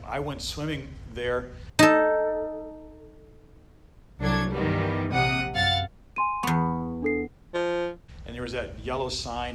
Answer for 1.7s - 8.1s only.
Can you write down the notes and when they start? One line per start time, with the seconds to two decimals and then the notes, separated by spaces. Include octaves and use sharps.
1.79 D#4 A4
4.20 C2 F#3 D4 A4 G#6
4.52 G2 D#3 E3 G3 B3
5.12 A#1 C3 F#5 D#6
5.54 F#2 F5 F#5 A6
6.16 G#5 C6 D#7
6.43 E2 B3 C#6
7.02 D4 A4 C7
7.54 F3